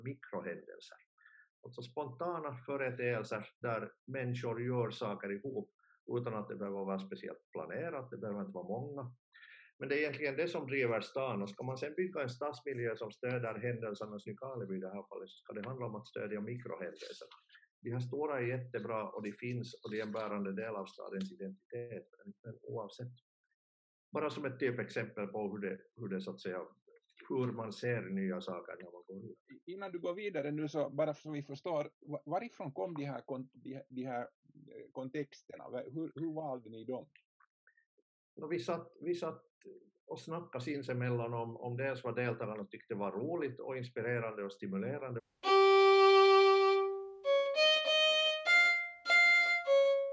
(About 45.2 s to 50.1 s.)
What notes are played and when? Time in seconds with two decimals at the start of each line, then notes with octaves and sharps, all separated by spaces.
45.45 G4
47.25 C#5
47.56 D#5
47.86 D#5
48.46 F5
49.06 F5
49.66 C#5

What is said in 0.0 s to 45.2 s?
mikrohändelser. Alltså spontana företeelser där människor gör saker ihop utan att det behöver vara speciellt planerat, det behöver inte vara många, men det är egentligen det som driver stan och ska man sen bygga en stadsmiljö som stöder händelsernas Nykarleby i det här fallet så ska det handla om att stödja mikrohändelser. De här stora är jättebra och de finns och de är en bärande del av stadens identitet, men oavsett. Bara som ett typexempel på hur det, hur det så att säga hur man ser nya saker när man går ut. Innan du går vidare nu så bara så vi förstår, varifrån kom de här, de, de här eh, kontexterna? Hur, hur valde ni dem? vi, satt, vi satt och snacka sinsemellan om, om dels vad deltagarna tyckte var roligt och inspirerande och stimulerande,